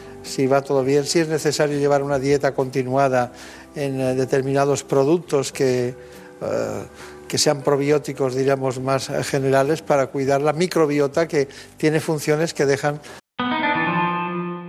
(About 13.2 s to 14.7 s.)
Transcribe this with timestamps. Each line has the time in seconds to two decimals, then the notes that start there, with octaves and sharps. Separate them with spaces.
13.40 B3
13.51 D#4
13.63 D4
13.75 E3
13.87 F3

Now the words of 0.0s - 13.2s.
si va todo bien, si es necesario llevar una dieta continuada en eh, determinados productos que, eh, que sean probióticos, diríamos, más generales para cuidar la microbiota que tiene funciones que dejan